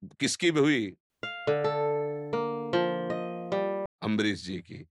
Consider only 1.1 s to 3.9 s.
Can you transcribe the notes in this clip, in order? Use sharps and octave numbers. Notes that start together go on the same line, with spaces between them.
F5
D3
A4
A#3
F3
D#5
G3